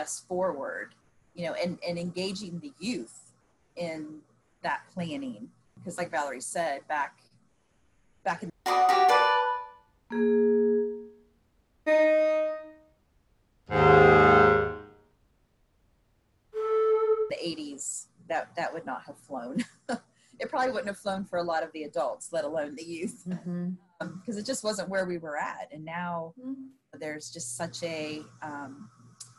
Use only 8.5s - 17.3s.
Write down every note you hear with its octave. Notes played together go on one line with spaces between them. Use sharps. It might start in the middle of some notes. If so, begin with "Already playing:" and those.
F#4 D5 B5 D#6
F#4 G4 C#5
B4 D5 A5
A#3 G#4
D#4
D#2 G#2
A4